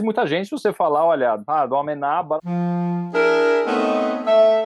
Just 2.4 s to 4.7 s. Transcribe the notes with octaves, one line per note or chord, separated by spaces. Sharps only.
F3
D4 E4 G#4 A#4
A3 B3 C4 D#4 C#5 D#5
A3 E5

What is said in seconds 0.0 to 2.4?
muita gente, se você falar, olha, ah, do Amenábar,